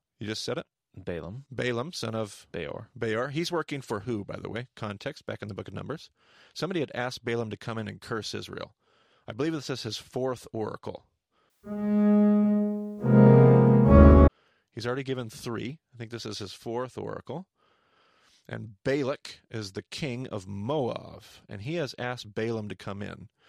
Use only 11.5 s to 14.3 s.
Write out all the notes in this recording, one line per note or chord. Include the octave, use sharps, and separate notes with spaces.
G#3
C3 F3 G#3 A#3 B3
F#1 D2 E3 G#3 C#4